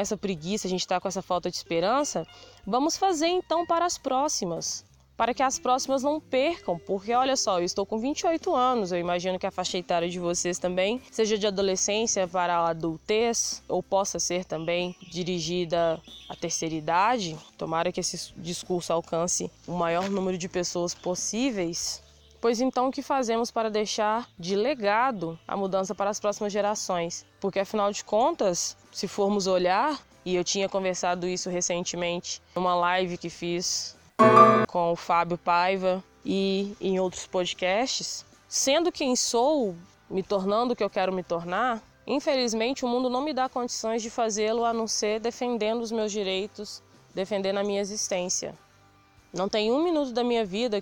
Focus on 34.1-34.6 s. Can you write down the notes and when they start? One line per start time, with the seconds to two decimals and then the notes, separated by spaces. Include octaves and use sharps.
34.19 B2 A3 C#6
34.36 D6